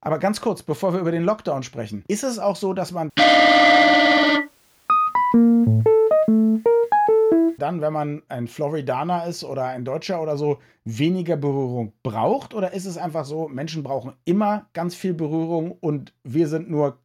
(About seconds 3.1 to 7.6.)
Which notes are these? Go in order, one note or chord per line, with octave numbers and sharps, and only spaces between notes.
D4 D#4 F5 B6
D#6
B5
A#3
A2
A4
D#5
A3
A#4
G#5
A4
E4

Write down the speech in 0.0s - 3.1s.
Aber ganz kurz, bevor wir über den Lockdown sprechen, ist es auch so, dass man